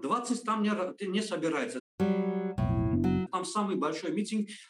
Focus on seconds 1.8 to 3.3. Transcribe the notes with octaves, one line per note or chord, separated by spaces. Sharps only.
F#3 G3
B1 F2 A2
F#1 B3 D4
F#3